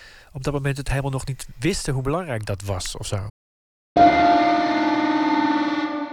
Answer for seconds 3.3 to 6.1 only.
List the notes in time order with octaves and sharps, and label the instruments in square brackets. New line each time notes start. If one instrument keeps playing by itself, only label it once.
[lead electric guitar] D4 D#4 [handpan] F5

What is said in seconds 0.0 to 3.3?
op dat moment het helemaal nog niet wisten hoe belangrijk dat was of zo.